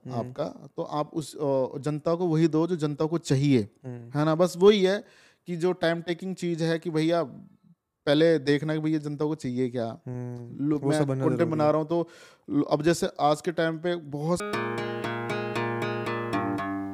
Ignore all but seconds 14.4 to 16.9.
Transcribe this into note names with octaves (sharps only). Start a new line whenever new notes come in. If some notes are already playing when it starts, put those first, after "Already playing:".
Already playing: G#3
A#2
G#3
A#2
G#3
A#2
G#3
A#2
G2
G2